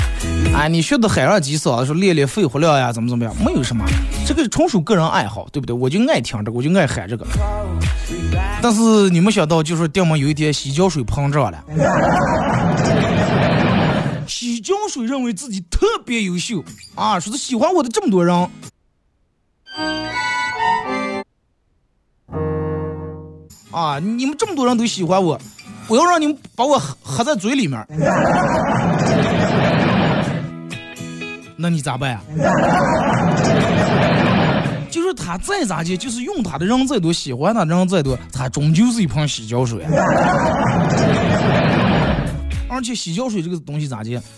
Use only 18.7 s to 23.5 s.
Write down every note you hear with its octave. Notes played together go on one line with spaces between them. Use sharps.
A#1 D#4 F#4 G6
A5 B5 F#6 B6 C#7
A4 F#5 A#5 B5
G#3 C4 G4 D5 A5 C7
F2 D#3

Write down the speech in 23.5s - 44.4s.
啊！你们这么多人都喜欢我，我要让你们把我喝喝在嘴里面，那你咋办呀？就是他再咋地，就是用他的人再多，喜欢他的人再多，他终究是一盆洗脚水。而且洗脚水这个东西咋地？